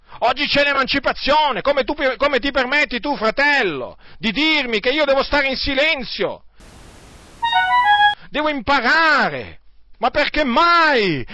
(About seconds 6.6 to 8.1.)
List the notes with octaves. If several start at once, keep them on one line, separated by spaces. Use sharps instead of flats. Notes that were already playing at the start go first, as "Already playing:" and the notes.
A#5
F#5
B5
G#5
G#5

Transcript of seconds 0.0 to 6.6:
Oggi c'è l'emancipazione. Come, tu, come ti permetti tu, fratello, di dirmi che io devo stare in silenzio?